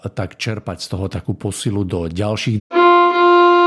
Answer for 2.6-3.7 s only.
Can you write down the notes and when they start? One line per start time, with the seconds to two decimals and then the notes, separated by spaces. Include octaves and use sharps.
2.72 F4
3.12 F4